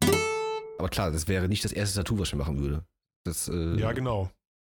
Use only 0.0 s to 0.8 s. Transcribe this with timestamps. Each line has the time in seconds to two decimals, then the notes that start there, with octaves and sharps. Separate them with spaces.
0.02 B3
0.07 G4
0.12 A4